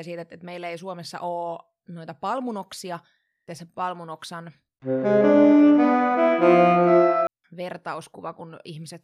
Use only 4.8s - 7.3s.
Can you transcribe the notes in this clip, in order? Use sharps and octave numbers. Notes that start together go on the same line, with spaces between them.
C3
G#3
D4
B3
E4
F3
E5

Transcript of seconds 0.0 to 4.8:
siitä, että meillä ei Suomessa ole noita palmunoksia. se palmunoksan